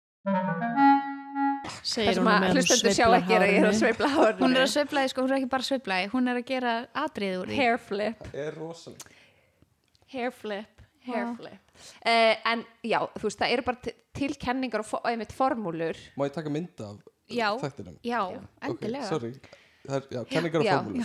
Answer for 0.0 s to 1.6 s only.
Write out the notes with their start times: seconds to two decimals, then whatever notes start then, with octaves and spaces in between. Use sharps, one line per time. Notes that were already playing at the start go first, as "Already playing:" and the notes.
0.26 G3
0.33 F#3
0.47 E3
0.61 A#3
0.75 C#4
1.32 C#4